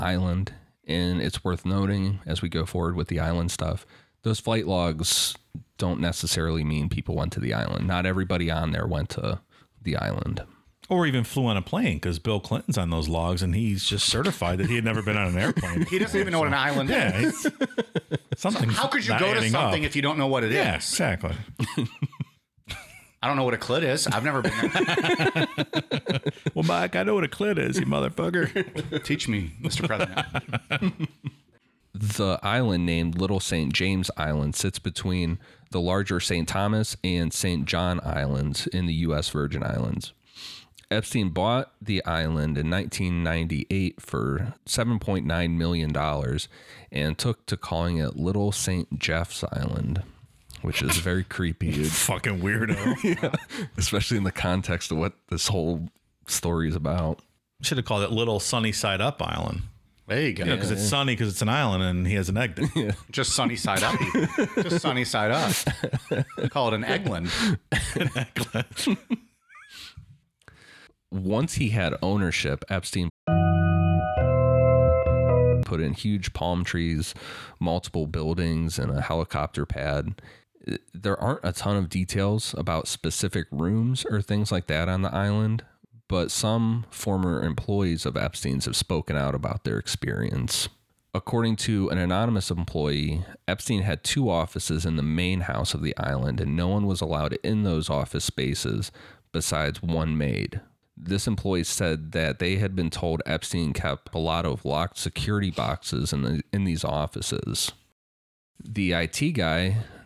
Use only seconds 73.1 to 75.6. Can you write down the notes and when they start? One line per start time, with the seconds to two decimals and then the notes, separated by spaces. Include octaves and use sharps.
73.27 F#2 E3 D#5 F#5
74.17 E2 B2 C5 E5
75.06 E2 B2 C5 E5
75.29 B4 D#5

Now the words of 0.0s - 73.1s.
island. And it's worth noting as we go forward with the island stuff, those flight logs don't necessarily mean people went to the island. Not everybody on there went to the island. Or even flew on a plane because Bill Clinton's on those logs and he's just certified that he had never been on an airplane. He doesn't even know what an island yeah, is. it's something. How could you go to something up. if you don't know what it is? Yeah, exactly. I don't know what a clit is. I've never been there. Well, Mike, I know what a clit is, you motherfucker. Teach me, Mr. President. The island named Little St. James Island sits between the larger St. Thomas and St. John Islands in the U.S. Virgin Islands. Epstein bought the island in 1998 for $7.9 million and took to calling it Little St. Jeff's Island, which is very creepy, dude, Fucking weirdo. especially in the context of what this whole story is about. Should have called it Little Sunny Side Up Island. There you go. Because it's sunny because it's an island and he has an egg. there. Just sunny side up. Just sunny side up. Call it an eggland. Once he had ownership, Epstein